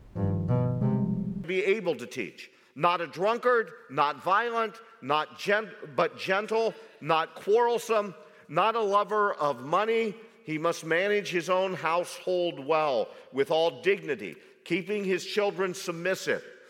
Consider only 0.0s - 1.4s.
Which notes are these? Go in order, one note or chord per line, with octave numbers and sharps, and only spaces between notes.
G2 F3
D#3
F3
B2
C3 G#3
G3
F3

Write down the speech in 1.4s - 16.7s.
be able to teach. Not a drunkard, not violent, not gent- but gentle, not quarrelsome, not a lover of money, he must manage his own household well, with all dignity, keeping his children submissive.